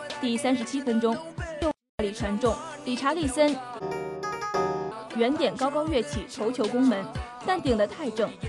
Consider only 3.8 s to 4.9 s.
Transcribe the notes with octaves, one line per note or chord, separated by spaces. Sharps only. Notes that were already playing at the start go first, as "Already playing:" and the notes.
Already playing: D#2 C#3 F#3
A#4
G#4
A#4
G#4
D#2 C#3 F#3 G#4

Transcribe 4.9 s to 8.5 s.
远点高高跃起，头球攻门，但顶得太正，